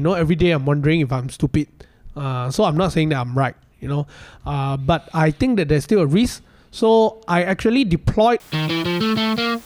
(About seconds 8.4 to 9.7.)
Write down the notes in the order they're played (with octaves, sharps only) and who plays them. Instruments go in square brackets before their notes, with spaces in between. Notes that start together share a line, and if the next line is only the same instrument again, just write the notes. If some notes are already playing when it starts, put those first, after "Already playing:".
[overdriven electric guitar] D#3
E3
F3
A3
A3
A#3